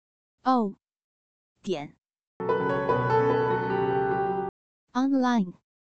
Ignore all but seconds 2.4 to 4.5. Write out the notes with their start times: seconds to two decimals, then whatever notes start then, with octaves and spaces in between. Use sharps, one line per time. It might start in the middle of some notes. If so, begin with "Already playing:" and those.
Already playing: B2 F#3 C#4 A4
2.49 B4
2.60 C#2
2.69 C#5
2.89 B2 B4
3.10 A4
3.20 C#4
3.30 B4
3.50 F#3 F#4
3.70 G4
3.80 C#2
3.90 G4
4.11 F#3 G4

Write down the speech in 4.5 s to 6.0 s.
online